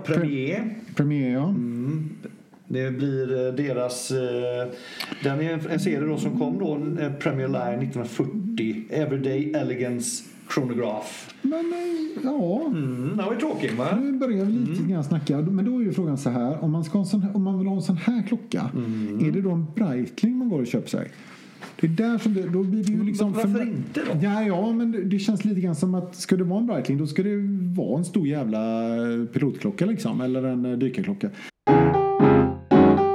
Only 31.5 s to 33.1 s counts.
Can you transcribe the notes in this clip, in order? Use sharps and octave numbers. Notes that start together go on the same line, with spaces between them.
E2 C#3 E3 G#4
G4
F2 C#3 F3 G#3
F#2 D#3 G#3 C#4 F#4
G4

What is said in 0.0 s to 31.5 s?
Premier. Premier, ja. Mm. Det blir eh, deras... eh, Den är en- serie då som kom då, eh, Premier Line 1940. Everyday Elegance Chronograph. Men eh, ja, Mm, den var ju tråkig va? nu börjar vi lite grann snacka. Men då är ju frågan så här. Om man, ska sån, om man vill ha en sån här klocka. Mm. Är det då en Breitling man går och köper sig? Det är där som det, då blir det ju liksom... Varför för- inte då? Ja, ja, men det- det känns lite grann som att ska det vara en Breitling då ska det vara en stor jävla pilotklocka liksom. Eller en eh, dykarklocka.